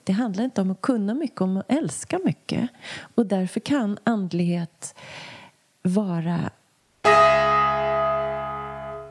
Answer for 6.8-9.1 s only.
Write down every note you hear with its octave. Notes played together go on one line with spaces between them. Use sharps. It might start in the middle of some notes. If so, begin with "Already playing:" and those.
C#2 G#4 E5 D#6 A#6